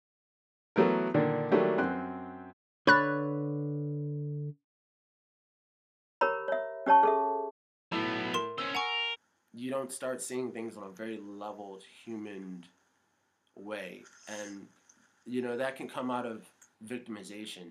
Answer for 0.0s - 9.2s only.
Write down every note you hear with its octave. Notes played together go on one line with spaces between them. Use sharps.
E3 F#3 A3 B3 A#4
A#2 D3 D#3 D4
D#3 F#3 G3 A3 A#3 D4
F#2 C4 C6 F#6
D3 B4 C#5 B5 F#6 A6
G4 A#4 C#5 A#5 B5
C#5 E5
C#4 G4 C#5 A5 C#6
G#4 A4 E5
A2 F#3 B3
A#4 C6 E7
C#4 C5 E6
A#4 F#5 G#5 C#6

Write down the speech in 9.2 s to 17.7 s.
You don't start seeing things on a very leveled human way. And you know that can come out of victimization.